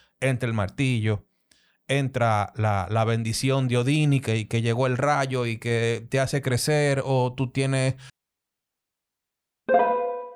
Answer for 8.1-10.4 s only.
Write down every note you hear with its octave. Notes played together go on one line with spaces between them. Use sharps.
C5
F5
B4